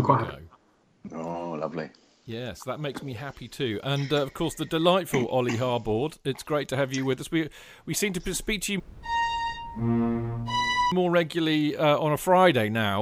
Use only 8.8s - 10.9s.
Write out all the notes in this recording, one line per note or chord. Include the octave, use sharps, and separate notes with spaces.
A#5
A#2
B5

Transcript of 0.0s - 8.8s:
quite go. happy. Oh, lovely. Yes, that makes me happy too. And uh, of course, the delightful Ollie Harbord. It's great to have you with us. We we seem to speak to you